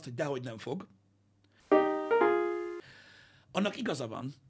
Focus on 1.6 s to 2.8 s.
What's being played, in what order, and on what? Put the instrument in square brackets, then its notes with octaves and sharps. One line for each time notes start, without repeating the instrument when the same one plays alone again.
[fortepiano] D#4 G4
A#4
F4 G#4